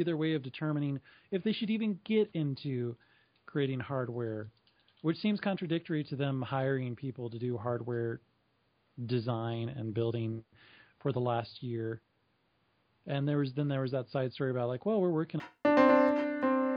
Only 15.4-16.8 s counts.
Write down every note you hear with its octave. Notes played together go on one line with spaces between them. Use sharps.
D4
C4
D4
C4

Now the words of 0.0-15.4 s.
their way of determining if they should even get into creating hardware, which seems contradictory to them hiring people to do hardware design and building for the last year. And there was then there was that side story about like, well, we're working